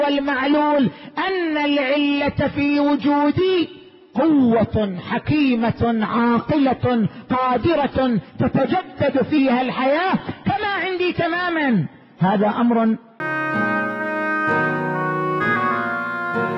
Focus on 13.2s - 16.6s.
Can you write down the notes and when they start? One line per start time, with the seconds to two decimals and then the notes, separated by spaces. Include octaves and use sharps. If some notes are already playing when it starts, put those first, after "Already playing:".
Already playing: C#3 F3 C#4 D#4
13.54 A#2 G#3 C#4
14.01 D#4
14.47 D#3 F#3 B3
14.94 F#4
15.40 A#2 F3 B3 G#4
15.56 F#4
15.72 F4
16.34 D#3 F#3 A#3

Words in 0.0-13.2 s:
والمعلول أن العلة في وجودي قوة حكيمة عاقلة قادرة تتجدد فيها الحياة كما عندي تماما. هذا أمر